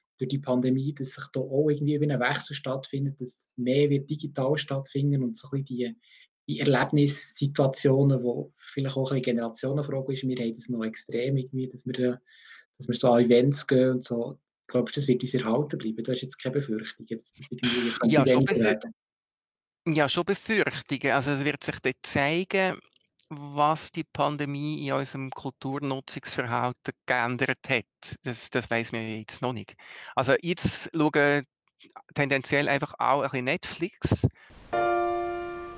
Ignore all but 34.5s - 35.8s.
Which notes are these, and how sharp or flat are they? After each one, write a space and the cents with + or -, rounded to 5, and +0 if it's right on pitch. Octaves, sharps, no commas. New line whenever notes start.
F4 +0 A#4 +0 D5 +0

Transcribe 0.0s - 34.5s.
durch die Pandemie, dass sich da auch irgendwie ein Wechsel stattfindet, dass mehr wird digital stattfinden und so ein bisschen die, die Erlebnissituationen, wo vielleicht auch eine Generationenfrage ist, wir haben das noch extrem irgendwie, dass wir dass wir so an Events gehen und so. Glaubst du, das wird uns erhalten bleiben? Du hast jetzt keine Befürchtung. Jetzt ja, schon Befürchtungen. Ja, schon Befürchtungen. Also es wird sich dann zeigen, was die Pandemie in unserem Kulturnutzungsverhalten geändert hat. Das, das weiß man jetzt noch nicht. Also jetzt schauen tendenziell einfach auch ein bisschen Netflix.